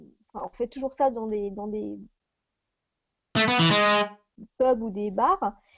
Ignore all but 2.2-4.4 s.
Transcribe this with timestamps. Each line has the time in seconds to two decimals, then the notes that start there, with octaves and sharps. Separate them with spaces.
3.37 A3
3.48 B3
3.59 E3
3.71 G#3